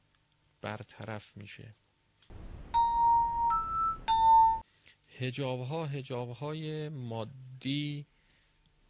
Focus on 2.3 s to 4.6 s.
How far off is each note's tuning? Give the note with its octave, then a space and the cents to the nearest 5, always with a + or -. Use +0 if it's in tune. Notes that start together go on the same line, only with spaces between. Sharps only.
A#5 +0
E6 +5
A5 +35